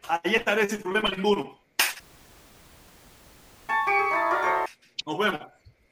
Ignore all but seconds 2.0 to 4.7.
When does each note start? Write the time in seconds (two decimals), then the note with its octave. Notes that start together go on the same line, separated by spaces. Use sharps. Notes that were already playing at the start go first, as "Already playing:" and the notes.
3.69 G#5 A5 C#6
3.87 G4 C#6
3.99 G#4
4.11 D#4 E4 A5
4.31 E4 F#4 A#4 D5
4.43 A4 C5 C#5 D#5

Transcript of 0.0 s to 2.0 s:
Ahí estaré sin problema ninguno.